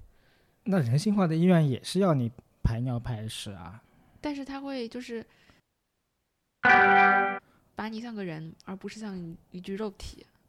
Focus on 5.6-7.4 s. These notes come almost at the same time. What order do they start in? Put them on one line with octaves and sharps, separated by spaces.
B3 G4 G3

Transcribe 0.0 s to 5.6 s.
那人性化的医院也是要你排尿排屎啊？但是他会就是